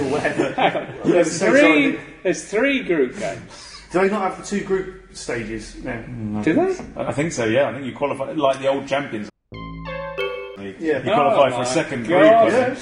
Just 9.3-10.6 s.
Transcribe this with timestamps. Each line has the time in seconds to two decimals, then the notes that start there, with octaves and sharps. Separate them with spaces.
9.52 A1 C6
9.85 C5 C#5 A5
10.18 G4 B4 C#7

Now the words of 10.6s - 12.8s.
League. Yeah. you qualify Oh for a oh, second God. group. I. Yeah.